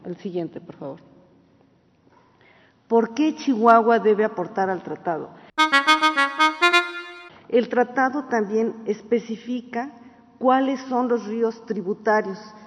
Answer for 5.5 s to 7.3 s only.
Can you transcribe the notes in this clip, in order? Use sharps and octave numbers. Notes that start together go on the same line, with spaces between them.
D#4
C#4
D#4
D#4
C#4
D#4
F4
F4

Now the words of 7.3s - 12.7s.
El tratado también especifica cuáles son los ríos tributarios.